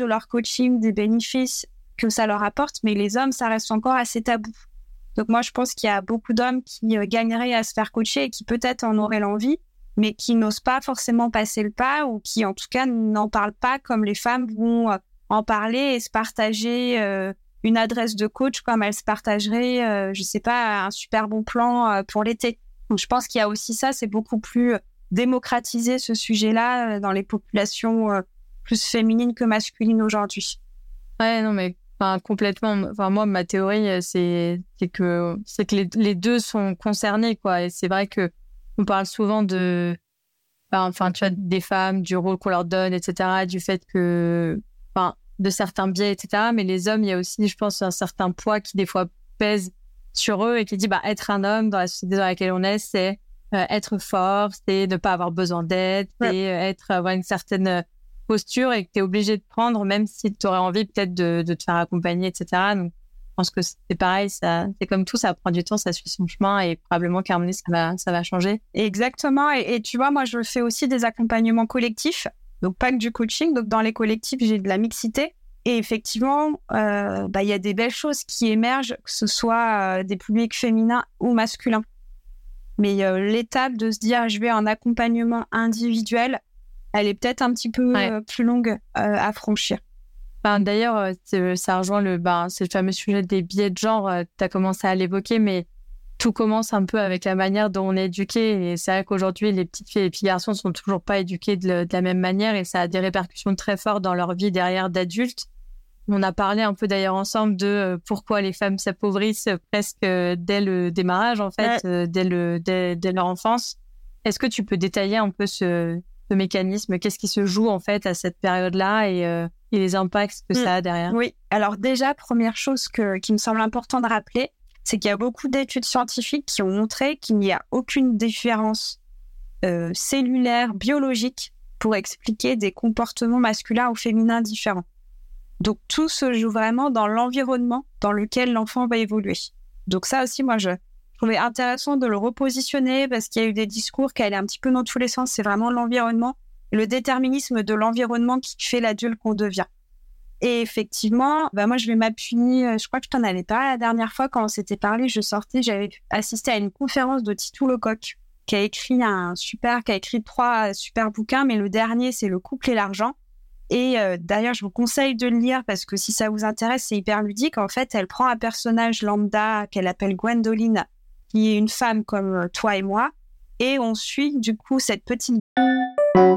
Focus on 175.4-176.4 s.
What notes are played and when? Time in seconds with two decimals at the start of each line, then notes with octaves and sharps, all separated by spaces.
175.57 C4 F#5 A6
175.98 D5
176.15 F#3 C#4 F#4 B5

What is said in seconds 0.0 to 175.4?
de leur coaching, des bénéfices que ça leur apporte, mais les hommes, ça reste encore assez tabou. Donc moi, je pense qu'il y a beaucoup d'hommes qui euh, gagneraient à se faire coacher et qui peut-être en auraient l'envie, mais qui n'osent pas forcément passer le pas ou qui, en tout cas, n'en parlent pas comme les femmes vont euh, en parler et se partager euh, une adresse de coach comme elles se partageraient, je sais pas, un super bon plan pour l'été. Donc je pense qu'il y a aussi ça, c'est beaucoup plus démocratisé ce sujet-là dans les populations plus féminines que masculines aujourd'hui. Ouais, non, mais Enfin, complètement. Enfin, moi, ma théorie, euh, c'est c'est que c'est que les, les, deux sont concernés, quoi. Et c'est vrai que on parle souvent de, enfin, tu vois, des femmes, du rôle qu'on leur donne, etc., du fait que, de certains biais, etc. Mais les hommes, il y a aussi, je pense, un certain poids qui des fois pèse sur eux et qui dit, bah, être un homme dans la société dans laquelle on est, c'est euh, être fort, c'est ne pas avoir besoin d'aide, c'est euh, être avoir une certaine posture et que tu es obligé de prendre, même si tu aurais envie peut-être de, de, te faire accompagner, etc. Donc, je pense que c'est pareil, ça, c'est comme tout, ça prend du temps, ça suit son chemin et probablement qu'à un moment ça va, ça va changer. Exactement. Et, et, tu vois, moi, je fais aussi des accompagnements collectifs, donc pas que du coaching. Donc, dans les collectifs, j'ai de la mixité. Et effectivement, euh, bah, il y a des belles choses qui émergent, que ce soit euh, des publics féminins ou masculins. Mais euh, l'étape de se dire, je vais en accompagnement individuel, elle est peut-être un petit peu plus longue à franchir. Ben, D'ailleurs, ça rejoint le, ben, c'est le fameux sujet des biais de genre. tu as commencé à l'évoquer, mais tout commence un peu avec la manière dont on est éduqué. Et c'est vrai qu'aujourd'hui, les petites filles et les petits garçons sont toujours pas éduqués de, la même manière et ça a des répercussions très fortes dans leur vie derrière d'adultes. On a parlé un peu d'ailleurs ensemble de pourquoi les femmes s'appauvrissent presque dès le démarrage, en fait, dès, le, dès, dès leur enfance. Est-ce que tu peux détailler un peu ce, ce mécanisme? Qu'est-ce qui se joue en fait à cette période-là et, euh, et les impacts que ça a derrière? Oui. Alors déjà, première chose que, qui me semble important de rappeler, c'est qu'il y a beaucoup d'études scientifiques qui ont montré qu'il n'y a aucune différence euh, cellulaire, biologique pour expliquer des comportements masculins ou féminins différents. Donc tout se joue vraiment dans l'environnement dans lequel l'enfant va évoluer. Donc ça aussi, moi, je trouvais intéressant de le repositionner parce qu'il y a eu des discours qui allaient un petit peu dans tous les sens. C'est vraiment l'environnement, le déterminisme de l'environnement qui fait l'adulte qu'on devient. Et effectivement, bah moi je vais m'appuyer, euh, je crois que je t'en avais parlé la dernière fois quand on s'était parlé, je sortais, j'avais assisté à une conférence de Titou Lecoq qui a écrit un super, qui a écrit trois super bouquins, mais le dernier c'est Le couple et l'argent. Et euh, d'ailleurs, je vous conseille de le lire parce que si ça vous intéresse, c'est hyper ludique. En fait, elle prend un personnage lambda qu'elle appelle Gwendoline, qui est une femme comme euh, toi et moi, et on suit du coup cette petite